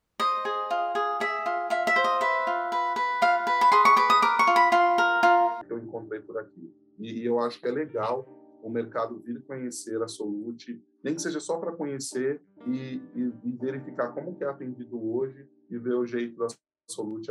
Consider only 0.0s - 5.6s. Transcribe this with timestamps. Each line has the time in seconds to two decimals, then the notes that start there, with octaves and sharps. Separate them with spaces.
0.20 C5 D#5
0.45 G#4
0.71 F4
0.95 G#4
1.20 G#4 E5
1.46 F4
1.70 F4 E5
1.87 E5
1.96 C5
2.04 D#5
2.21 B4 E5
2.47 F4
2.72 B4
2.96 B4
3.22 F4 F5
3.47 B4
3.61 B5
3.72 G#4 C6
3.85 C#6
3.97 B4 D6
4.10 D#6
4.22 A#4 D6
4.39 C#6
4.47 F4
4.56 B5
4.72 F4 C6
4.98 A#4
5.23 F4